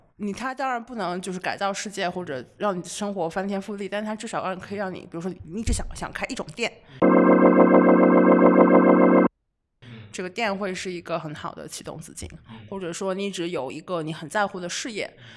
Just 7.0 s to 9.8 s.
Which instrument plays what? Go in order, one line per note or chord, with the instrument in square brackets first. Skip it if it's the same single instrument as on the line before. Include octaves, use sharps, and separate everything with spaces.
[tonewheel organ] F#3 A#3 C4 D4 E4 C5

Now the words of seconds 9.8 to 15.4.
这个店会是一个很好的启动资金，或者说你只有一个你很在乎的事业，